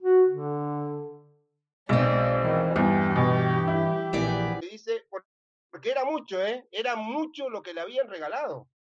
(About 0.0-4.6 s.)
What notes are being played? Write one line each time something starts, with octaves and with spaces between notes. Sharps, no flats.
F#4
D3
B1 G#3 C4 D5
D#3 E3
E2 G2 E3 G4
B2
E4
A#1 E3 B3 D5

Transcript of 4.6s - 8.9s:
Y dice, porque era mucho, ¿eh? Era mucho lo que le habían regalado.